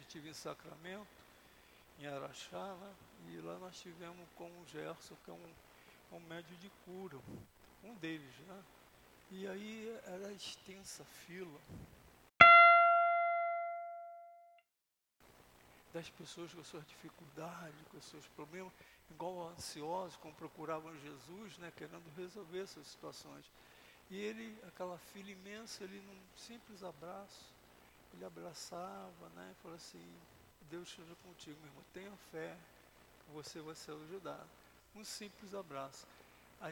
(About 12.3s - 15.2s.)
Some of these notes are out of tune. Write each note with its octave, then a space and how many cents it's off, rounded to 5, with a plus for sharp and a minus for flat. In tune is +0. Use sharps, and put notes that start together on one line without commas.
F5 -30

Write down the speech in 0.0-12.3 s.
estive em Sacramento, em Araxá, né? e lá nós tivemos com o Gerson, que é um, um médio de cura, um deles, né? E aí era extensa fila